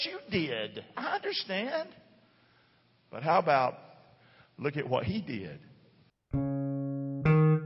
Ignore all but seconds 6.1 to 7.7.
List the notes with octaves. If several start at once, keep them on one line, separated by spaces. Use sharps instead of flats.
C#3
D#3